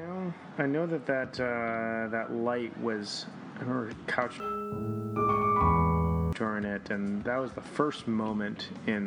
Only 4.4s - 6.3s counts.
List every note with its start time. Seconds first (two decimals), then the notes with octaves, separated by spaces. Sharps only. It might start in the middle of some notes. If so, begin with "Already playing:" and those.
Already playing: G#3 E6
4.72 A2
5.16 G#3 D6
5.29 C#6
5.42 D6
5.56 B5
5.61 E2 C#6